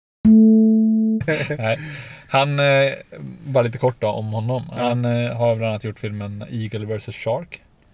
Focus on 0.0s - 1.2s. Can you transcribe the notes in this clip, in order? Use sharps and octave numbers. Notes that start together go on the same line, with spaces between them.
A3